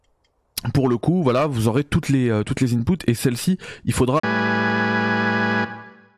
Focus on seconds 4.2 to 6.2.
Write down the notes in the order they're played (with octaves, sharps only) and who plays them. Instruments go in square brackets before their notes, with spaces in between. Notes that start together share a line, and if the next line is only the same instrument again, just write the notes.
[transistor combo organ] A2 G3 B4 G#5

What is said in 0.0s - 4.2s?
pour le coup, voilà, vous aurez toutes les toutes les inputs et celle-ci, il faudra